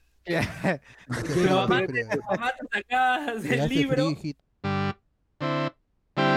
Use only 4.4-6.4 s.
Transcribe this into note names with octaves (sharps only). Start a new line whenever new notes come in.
G2 D3 G3
D3 C4 E4
D3 G3 C4 E4 G4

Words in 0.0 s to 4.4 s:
Pero mamá te, mamá te sacabas el libro, el